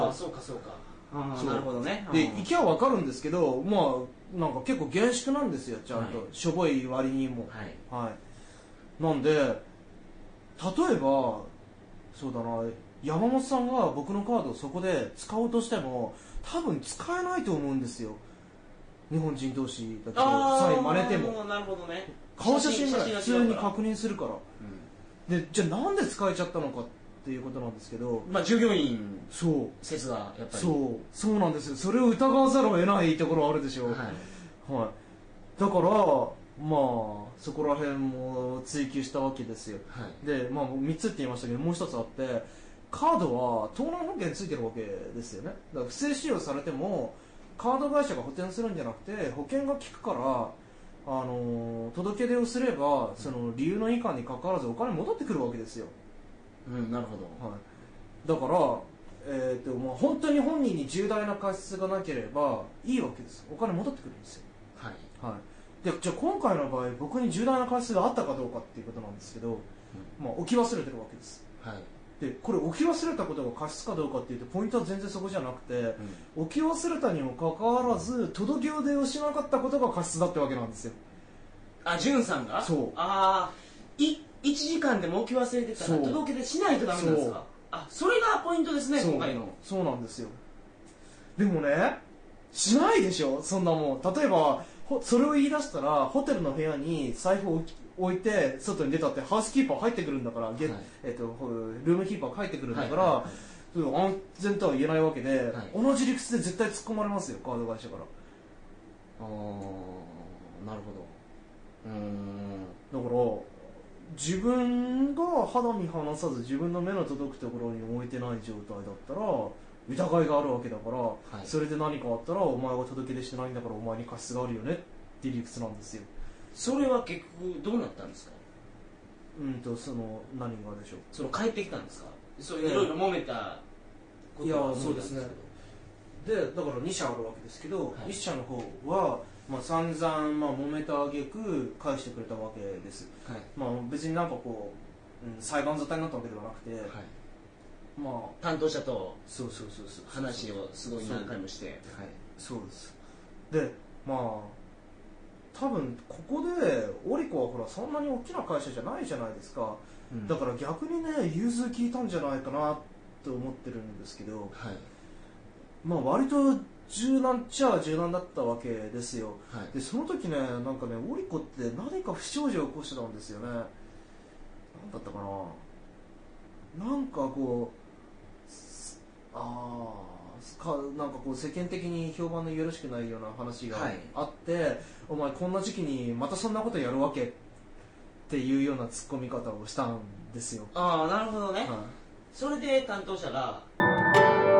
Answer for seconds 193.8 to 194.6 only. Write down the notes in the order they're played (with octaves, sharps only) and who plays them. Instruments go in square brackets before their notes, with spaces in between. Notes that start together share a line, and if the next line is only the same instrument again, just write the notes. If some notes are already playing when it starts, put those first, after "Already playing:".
Already playing: [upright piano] A6
[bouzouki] G3 D4 A4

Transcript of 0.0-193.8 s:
あーそうかそうか。なるほどね。でうん。行きゃ分かるんですけどまあなんか結構厳粛なんですよちゃんと、はいしょぼい割にも。はい。はい。なんで例えばそうだな山本さんが僕のカードをそこで使おうとしても多分使えないと思うんですよ。日本人同士だけどさえ真似ても。なるほどね。顔写真ぐらい普通に認確認するから。でじゃあなんで使えちゃったのかっていうことなんですけどまあ従業員そう。説がやっぱり。そう。そうなんですよ。それを疑わざるを得ないところあるでしょはい。はい、だからまあそこら辺も追求したわけですよ。はい。で、まあ、3つって言いましたけどもう1つあって カードは盗難保険ついてるわけですよね。だから不正使用されてもカード会社が補填するんじゃなくて保険が効くから、あのー届け出をすればその理由の違反にかかわらずお金戻ってくるわけですよ、うんなるほど。はい、だから、えーとまあ、本当に本人に重大な過失がなければいいわけです。お金戻ってくるんですよ。はい。はい、でじゃあ今回の場合僕に重大な過失があったかどうかっていうことなんですけど、まあ、置き忘れてるわけです。はい。でこれ置き忘れたことが過失かどうかっていうとポイントは全然そこじゃなくて、置き忘れたにもかかわらず届け出をしなかったことが過失だってわけなんですよ。あ潤さんが？そう。ああい 1時間でも置き忘れてたら届け出しないとダメなんですか？あそれがポイントですね今回の。そうなんですよ。でもねしないでしょ？そんなもん。例えばほそれを言い出したらホテルの部屋に財布を置いて外に出たってハウスキーパー入ってくるんだから、ゲはい。えっとルームキーパー入ってくるんだから、はい。はい安全とは言えないわけで、はい。同じ理屈で絶対突っ込まれますよカード会社から。あーなるほど。うーん。だから自分が肌身離さず自分の目の届くところに置いてない状態だったら疑いがあるわけだから、い。それで何かあったらお前は届け出してないんだからお前に過失があるよねっていう理屈なんですよ。それは結局どうなったんですか？うんとその何がでしょう。その帰ってきたんですか？そうええいろいろ揉めたこといやはそうですね。でだから2社あるわけですけど、はい。1社の方は、まあ、散々、まあ、揉めた挙句返してくれたわけです、はい。まあ、別になんかこう、うん、裁判沙汰になったわけではなくて、はい。まあ担当者とそうそうそうそう話をすごい何回もして。はいそうです。でまあ多分ここでオリコはほらそんなに大きな会社じゃないじゃないですか、だから逆にね融通聞いたんじゃないかなと思ってるんですけど。はい。まあ割と柔軟っちゃ柔軟だったわけですよ。はい。でその時ねなんかねオリコって何か不祥事を起こしてたんですよね。何だったかな。なんかこうすああかなんかこう世間的に評判のよろしくないような話がはい。あって、お前こんな時期にまたそんなことやるわけっていうような突っ込み方をしたんですよ、ああなるほどね、はい。それで担当者が